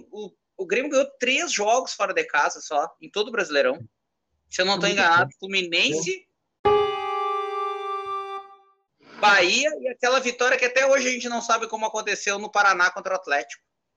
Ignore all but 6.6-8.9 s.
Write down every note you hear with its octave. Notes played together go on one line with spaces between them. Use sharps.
G4 G#4 D6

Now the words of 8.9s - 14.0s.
Bahia e aquela vitória que até hoje a gente não sabe como aconteceu no Paraná contra o Atlético.